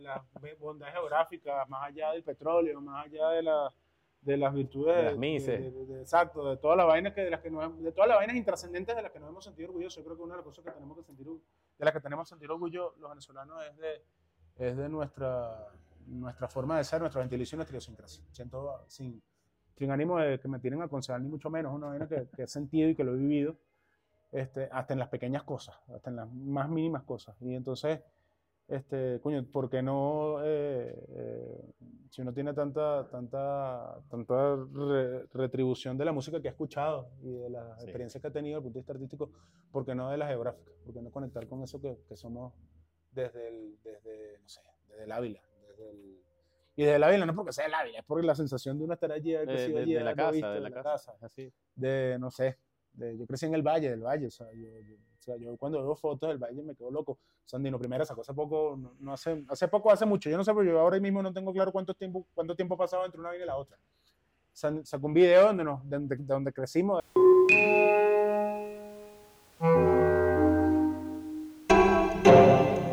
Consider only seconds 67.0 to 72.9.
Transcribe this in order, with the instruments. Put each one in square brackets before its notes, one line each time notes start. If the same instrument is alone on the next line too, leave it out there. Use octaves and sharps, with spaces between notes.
[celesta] F#4
[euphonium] G#3 [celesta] D#7 E7
[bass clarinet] E3
[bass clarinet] F2 [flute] F#4
[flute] D#4
[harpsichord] E4 F#4 G5 G#5
C3 F3 D4 F4 G4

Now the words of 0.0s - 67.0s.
las bondades geográficas, más allá del petróleo, más allá de, la- de las virtudes. De las mises. de- exacto, de todas las vainas que, de las que nos, de todas las vainas intrascendentes de las que nos hemos sentido orgullosos. Yo creo que una de las cosas que tenemos que sentir, de las que tenemos que sentir orgullo los venezolanos es de, es de nuestra, nuestra forma de ser, nuestro gentilicio y nuestra idiosincrasia. Siento sin, sin ánimo de que me tiren a aconsejar, ni mucho menos, una vaina que, que he sentido y que lo he vivido, este, hasta en las pequeñas cosas, hasta en las más mínimas cosas. Y entonces, este, coño, ¿por qué no, eh, eh, si uno tiene tanta, tanta, tanta re- retribución de la música que ha escuchado y de las Sí. experiencias que ha tenido desde el punto de vista artístico, ¿por qué no de la geográfica? ¿Por qué no conectar con eso que, que somos desde el, desde, no sé, desde el Ávila? Desde el, y desde el Ávila no porque sea el Ávila, es por la sensación de uno estar allí, haber De, crecido de- allí, de la casa, visto, de la casa. Así. de, no sé, de, yo crecí en el Valle, del Valle, o sea, yo, yo- o sea, yo cuando veo fotos del Valle me quedo loco. Sandino Primera sacó hace poco, no, no hace, hace poco, hace mucho, yo no sé, pero yo ahora mismo no tengo claro cuánto tiempo, cuánto tiempo ha pasado entre una vaina y la otra. Sacó un video donde, nos, donde, donde crecimos,